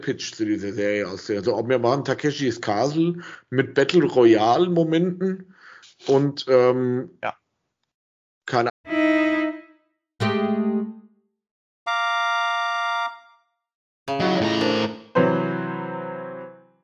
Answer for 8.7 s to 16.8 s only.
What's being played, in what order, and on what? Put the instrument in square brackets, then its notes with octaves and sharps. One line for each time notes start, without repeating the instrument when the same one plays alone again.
[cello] D#4 E4
[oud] G#3 A3 G4
[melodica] F5 A#5 D6
[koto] C#3
[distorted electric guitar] F#3 [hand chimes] E4 F4 D#5
[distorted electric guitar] A2 A#5
[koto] D4 [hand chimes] A#4 C5
[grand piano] C3 E3 F#3 C4 B4 C5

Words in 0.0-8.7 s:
Pitch zu dieser Serie aussieht. Also ob wir mal Takeshis Castle mit Battle Royale Momenten und ähm, ja keine